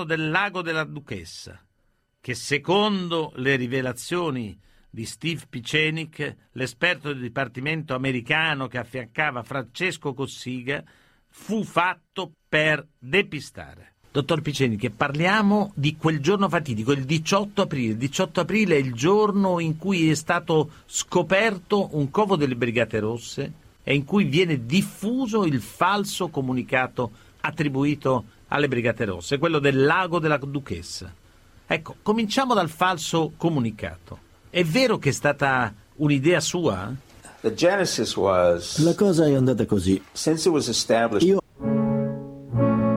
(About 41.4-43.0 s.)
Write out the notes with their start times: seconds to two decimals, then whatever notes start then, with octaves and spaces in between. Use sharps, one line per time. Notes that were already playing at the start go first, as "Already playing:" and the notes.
41.60 C#3 A3 C#4
42.52 A#2 F3 A3 C#4